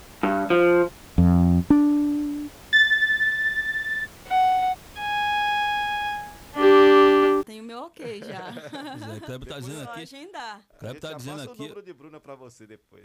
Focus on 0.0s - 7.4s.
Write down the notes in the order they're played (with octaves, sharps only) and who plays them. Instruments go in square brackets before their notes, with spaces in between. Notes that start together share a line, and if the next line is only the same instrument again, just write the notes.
[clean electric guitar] G2
F3
[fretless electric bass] F2
D4
[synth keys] A6
[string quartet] F#5
[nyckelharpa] G#5
D4 G4